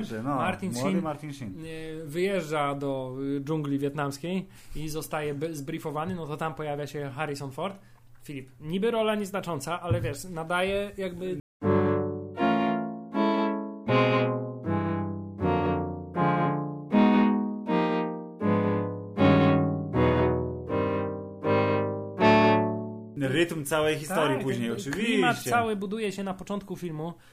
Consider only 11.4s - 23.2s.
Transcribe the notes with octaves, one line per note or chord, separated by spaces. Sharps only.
G2 D3 F#3
E3 A3 C#4 F4 A#4
G#3 C#4 E4 A4
B2 G#3 C4
G2 E3 G#3
F2 D3 F#3 A#3 D4
D3 F3 G#3
G#3 B3 D#4 F#4
F3 A#3 D#4 G4
G#2 F3 G#3 B3 D4
G2 D#3 G#3 C#4 F#4
E2 B2 F#3 B3 D#4
G2 D#3 G3 C4
G#2 D#3 G3 C4
A2 F#3 A3 D4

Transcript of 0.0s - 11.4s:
dobrze. No, Martin młody Sheen. Martin Sheen. Y, Wyjeżdża do y, dżungli wietnamskiej i zostaje zbriefowany, no to tam pojawia się Harrison Ford. Filip, niby rola nieznacząca, ale wiesz, nadaje jakby...